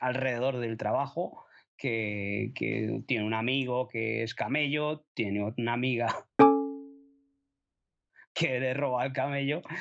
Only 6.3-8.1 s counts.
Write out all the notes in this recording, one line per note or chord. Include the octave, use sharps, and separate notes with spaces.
C#4 A4 G#5 D6